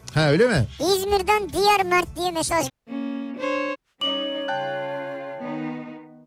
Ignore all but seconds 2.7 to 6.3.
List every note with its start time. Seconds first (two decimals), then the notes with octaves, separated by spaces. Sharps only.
2.88 A#3 C#4
3.36 D4 C5 C#5
4.01 G3 C#4 D#4 C#5 D6 F#7
4.48 C#3 F4 G5 A5 F#6
5.40 D#3 B3 D#4